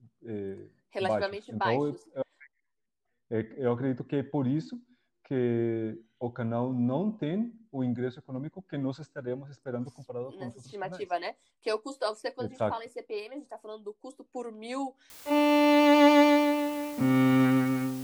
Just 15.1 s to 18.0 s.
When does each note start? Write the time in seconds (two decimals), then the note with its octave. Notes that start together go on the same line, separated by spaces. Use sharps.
15.27 D4
16.98 C3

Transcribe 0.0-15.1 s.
eh, relativamente baixos. Então, baixos. Eu, eu, eu, acredito que é por isso que o canal não tem o ingresso econômico que nós estaremos esperando comparado com Nessa estimativa, canais. né? Que é o custo, você, quando Exato. a gente fala em CPM, a gente está falando do custo por mil